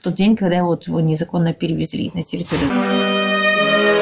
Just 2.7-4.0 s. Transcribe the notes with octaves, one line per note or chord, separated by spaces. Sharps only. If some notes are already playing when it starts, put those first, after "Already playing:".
Already playing: G3 B3
D#5
E3 G#3 C#4